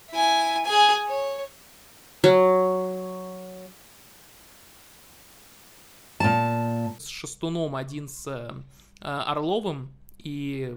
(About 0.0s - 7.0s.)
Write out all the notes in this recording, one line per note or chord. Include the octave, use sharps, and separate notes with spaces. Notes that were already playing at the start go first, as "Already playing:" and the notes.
E4 G#5
G#4 G#5
C#5
F#3
A#2 A5